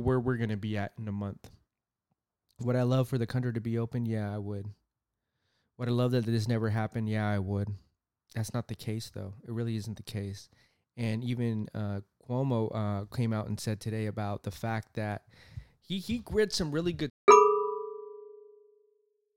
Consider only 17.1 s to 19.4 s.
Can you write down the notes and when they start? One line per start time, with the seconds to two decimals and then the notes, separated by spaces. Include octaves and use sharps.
17.28 G#4 A4 B5 D6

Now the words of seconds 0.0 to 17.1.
where we're going to be at in a month. Would I love for the country to be open? Yeah, I would. Would I love that this never happened? Yeah, I would. That's not the case, though. It really isn't the case. And even uh, Cuomo uh, came out and said today about the fact that he he read some really good